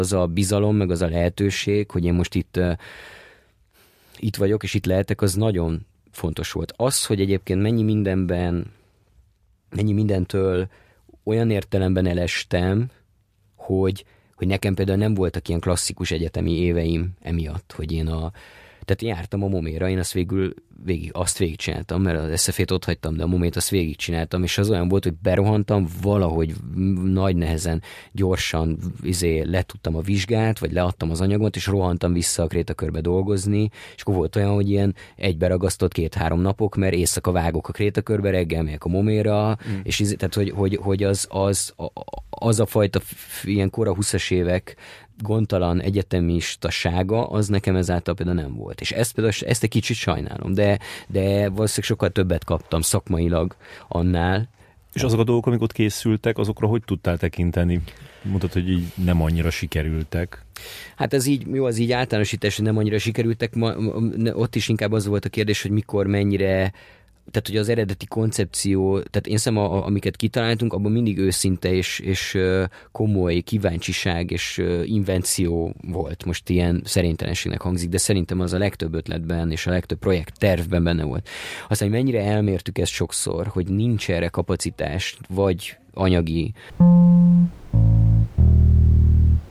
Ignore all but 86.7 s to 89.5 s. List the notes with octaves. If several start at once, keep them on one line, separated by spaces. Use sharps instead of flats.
F3
A1
D#1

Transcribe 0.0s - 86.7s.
az a bizalom, meg az a lehetőség, hogy én most itt, itt vagyok, és itt lehetek, az nagyon fontos volt. Az, hogy egyébként mennyi mindenben, mennyi mindentől olyan értelemben elestem, hogy, hogy nekem például nem voltak ilyen klasszikus egyetemi éveim emiatt, hogy én a, tehát jártam a moméra, én azt végül végig, azt végigcsináltam, mert az eszefét ott hagytam, de a momét azt végigcsináltam, és az olyan volt, hogy berohantam, valahogy nagy nehezen, gyorsan izé, letudtam a vizsgát, vagy leadtam az anyagot, és rohantam vissza a krétakörbe dolgozni, és akkor volt olyan, hogy ilyen egybe ragasztott két-három napok, mert éjszaka vágok a krétakörbe, reggel megyek a moméra, mm. és izé, tehát, hogy, hogy, hogy az, az, az a fajta ilyen kora 20 évek gondtalan egyetemistasága, az nekem ezáltal például nem volt. És ezt például ezt egy kicsit sajnálom, de, de valószínűleg sokkal többet kaptam szakmailag annál, és azok a dolgok, amik ott készültek, azokra hogy tudtál tekinteni? Mondtad, hogy így nem annyira sikerültek. Hát ez így, jó, az így általánosítás, hogy nem annyira sikerültek. Ma, ott is inkább az volt a kérdés, hogy mikor, mennyire tehát hogy az eredeti koncepció, tehát én szem, a, amiket kitaláltunk, abban mindig őszinte és, és komoly kíváncsiság és invenció volt. Most ilyen szerintelenségnek hangzik, de szerintem az a legtöbb ötletben és a legtöbb projekt tervben benne volt. Aztán, hogy mennyire elmértük ezt sokszor, hogy nincs erre kapacitás, vagy anyagi,